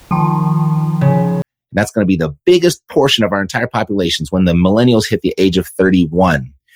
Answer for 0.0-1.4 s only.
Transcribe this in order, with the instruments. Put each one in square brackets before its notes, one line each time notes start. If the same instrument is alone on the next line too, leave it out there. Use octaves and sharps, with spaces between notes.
[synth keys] D#3 F3
[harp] C#3